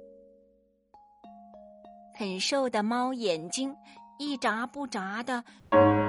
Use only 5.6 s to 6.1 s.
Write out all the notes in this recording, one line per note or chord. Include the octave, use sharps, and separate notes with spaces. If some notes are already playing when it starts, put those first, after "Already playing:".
G#2 C#5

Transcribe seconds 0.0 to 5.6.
很瘦的猫眼睛一眨不眨的